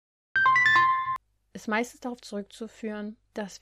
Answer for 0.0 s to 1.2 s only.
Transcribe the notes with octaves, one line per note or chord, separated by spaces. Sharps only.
G6
C6
B6
A6
C6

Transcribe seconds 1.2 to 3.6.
ist meistens darauf zurückzuführen, dass